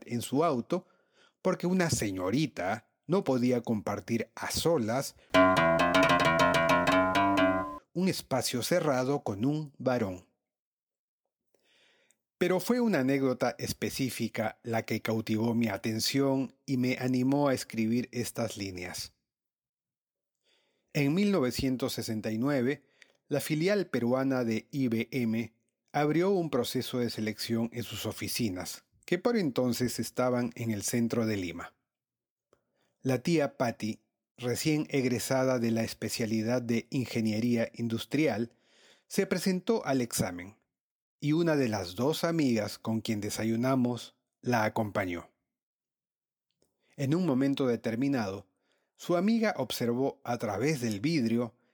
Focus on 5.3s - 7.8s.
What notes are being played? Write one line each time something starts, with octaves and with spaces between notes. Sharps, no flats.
F#2
E2
F2
F#2
E2
F2
F2
E2
F2
E2
F2
F2
F#2
G2
F#2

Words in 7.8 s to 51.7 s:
un espacio cerrado con un varón. Pero fue una anécdota específica la que cautivó mi atención y me animó a escribir estas líneas. En 1969, la filial peruana de IBM abrió un proceso de selección en sus oficinas, que por entonces estaban en el centro de Lima. La tía Patty, recién egresada de la especialidad de Ingeniería Industrial, se presentó al examen, y una de las dos amigas con quien desayunamos la acompañó. En un momento determinado, su amiga observó a través del vidrio